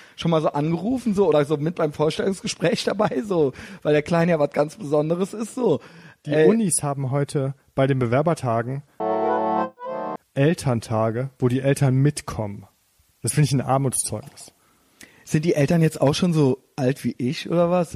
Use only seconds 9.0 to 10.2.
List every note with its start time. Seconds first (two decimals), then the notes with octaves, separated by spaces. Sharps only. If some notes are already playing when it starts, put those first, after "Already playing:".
Already playing: A2 F#3 A3
9.09 A#4
9.22 A#4
9.28 B4
9.56 C5
9.79 B4
9.85 D#2 D#3 F#3 A3 C5